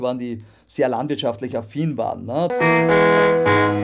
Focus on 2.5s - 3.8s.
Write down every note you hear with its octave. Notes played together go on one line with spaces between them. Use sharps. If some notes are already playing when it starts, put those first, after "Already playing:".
Already playing: B3
E3 A#3
G#3 B3
B3
G#2 G#3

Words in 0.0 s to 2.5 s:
waren, die sehr landwirtschaftlich affin waren. Ne?